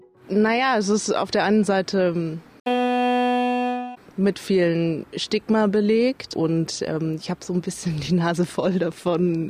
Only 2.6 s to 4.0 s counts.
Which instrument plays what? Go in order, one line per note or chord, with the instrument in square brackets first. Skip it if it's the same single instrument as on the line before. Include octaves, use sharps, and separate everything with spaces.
[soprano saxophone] B3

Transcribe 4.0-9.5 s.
mit vielen Stigma belegt und ähm, ich habe so ein bisschen die Nase voll davon,